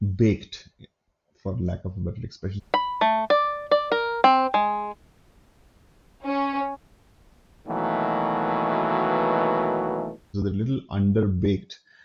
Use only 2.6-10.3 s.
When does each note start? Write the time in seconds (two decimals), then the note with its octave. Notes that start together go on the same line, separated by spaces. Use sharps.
2.74 B5
3.01 A3
3.30 D5
3.71 D5
3.92 A#4
4.24 C4
4.54 G#3
6.25 C#4
7.66 B2 D#3 E3 F#3 A3 A#3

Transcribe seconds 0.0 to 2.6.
baked for lack of a better expression.